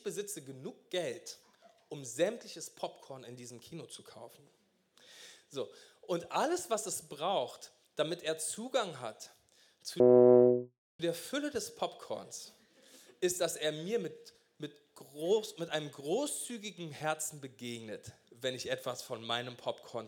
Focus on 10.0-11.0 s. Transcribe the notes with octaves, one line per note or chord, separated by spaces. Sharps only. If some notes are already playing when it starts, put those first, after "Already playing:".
Already playing: B2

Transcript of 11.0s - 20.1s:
der Fülle des Popcorns, ist, dass er mir mit, mit, groß, mit einem großzügigen Herzen begegnet, wenn ich etwas von meinem Popcorn